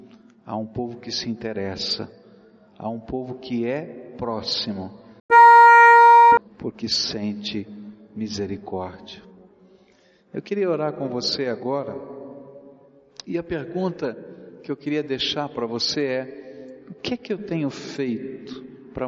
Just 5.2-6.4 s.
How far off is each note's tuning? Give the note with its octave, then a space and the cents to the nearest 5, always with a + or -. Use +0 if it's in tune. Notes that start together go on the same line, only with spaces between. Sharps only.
A#4 +10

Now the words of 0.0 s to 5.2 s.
há um povo que se interessa, há um povo que é próximo,